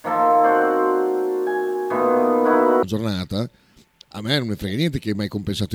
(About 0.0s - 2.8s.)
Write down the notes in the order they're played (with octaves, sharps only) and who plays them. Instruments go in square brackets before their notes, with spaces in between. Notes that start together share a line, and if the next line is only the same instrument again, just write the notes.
[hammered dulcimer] D#3 F3 A#3 A4
C4 F#4 C5 D5
G#5
A#2 D#3 A3 B3
D#4 E4 F#4 F#5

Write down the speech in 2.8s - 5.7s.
giornata, a me non mi frega niente che hai compensato